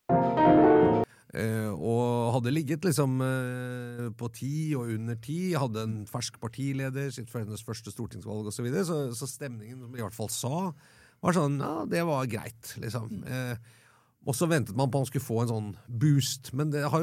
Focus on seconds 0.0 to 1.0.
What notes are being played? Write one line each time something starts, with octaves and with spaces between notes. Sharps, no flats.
C3 F3 A#3 F4
D#4
C3 F3 A#3 F4
A4
F#4
A2 F3 A#3